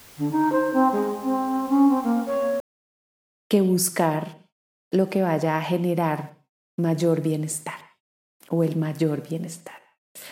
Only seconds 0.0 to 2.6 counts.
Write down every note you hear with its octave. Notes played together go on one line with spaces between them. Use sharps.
D3
D#4
C5
C4
G#3
C4
C#4
C4
A#3
C#5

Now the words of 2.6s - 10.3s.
que buscar lo que vaya a generar mayor bienestar o el mayor bienestar